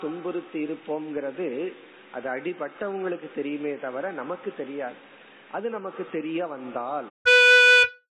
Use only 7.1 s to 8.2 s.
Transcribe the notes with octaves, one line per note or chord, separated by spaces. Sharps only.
B4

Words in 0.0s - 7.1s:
துன்புறுத்தி இருப்போம்ங்கிறது அது அடிபட்டவங்களுக்கு தெரியுமே தவிர நமக்கு தெரியாது. அது நமக்கு தெரிய வந்தால்